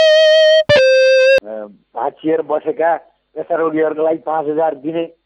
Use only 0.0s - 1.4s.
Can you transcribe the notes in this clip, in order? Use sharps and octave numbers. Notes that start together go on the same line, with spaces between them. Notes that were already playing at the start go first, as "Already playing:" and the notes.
Already playing: D#5
D5
C5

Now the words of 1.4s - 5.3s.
भाँचिएर बसेका यस्ता रोगीहरूको लागि पाँच हजार दिने